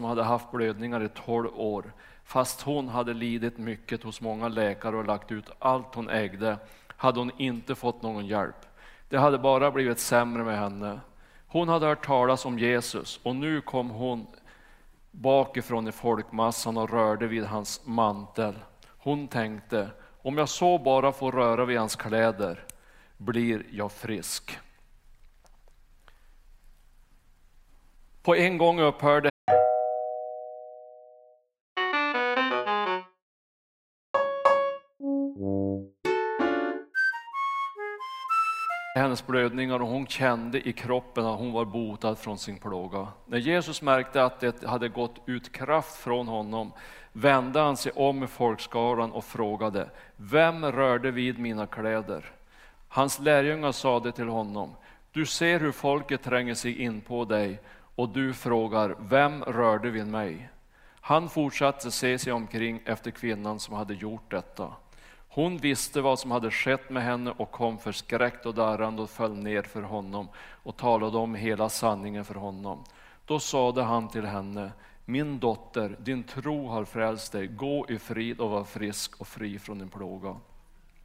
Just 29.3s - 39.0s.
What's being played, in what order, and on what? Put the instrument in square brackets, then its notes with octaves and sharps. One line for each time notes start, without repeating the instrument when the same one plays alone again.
[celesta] B4 D#5 F#5
[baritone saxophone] F#4
D4
B3
C4
B2
G#3
F#3
[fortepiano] C#5
C#5
[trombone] C#4
G2
[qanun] F#4 A4
[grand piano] C#4 D4 F4
[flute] G6
A#5
C#6
G#4
C6
E6
F5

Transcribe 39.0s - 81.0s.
hennes blödningar och hon kände i kroppen att hon var botad från sin plåga. När Jesus märkte att det hade gått ut kraft från honom vände han sig om i folkskaran och frågade, vem rörde vid mina kläder? Hans lärjungar sade till honom, du ser hur folket tränger sig in på dig och du frågar, vem rörde vid mig? Han fortsatte se sig omkring efter kvinnan som hade gjort detta. Hon visste vad som hade skett med henne och kom förskräckt och darrande och föll ner för honom och talade om hela sanningen för honom. Då sade han till henne, min dotter, din tro har frälst dig, gå i frid och var frisk och fri från din plåga.